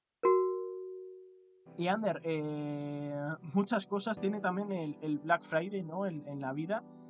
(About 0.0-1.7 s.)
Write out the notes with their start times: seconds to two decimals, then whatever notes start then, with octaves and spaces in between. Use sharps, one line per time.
0.23 F#4 A#4